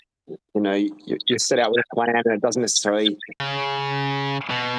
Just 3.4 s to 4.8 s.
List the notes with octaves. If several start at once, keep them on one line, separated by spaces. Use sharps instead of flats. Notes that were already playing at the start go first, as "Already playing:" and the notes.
Already playing: C#3
B2